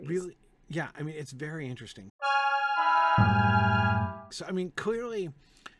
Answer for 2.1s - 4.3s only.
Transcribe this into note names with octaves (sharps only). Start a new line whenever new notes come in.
C#5 G#5 F6
D#4 E5 B5
F#2 A2 G3 E4 G4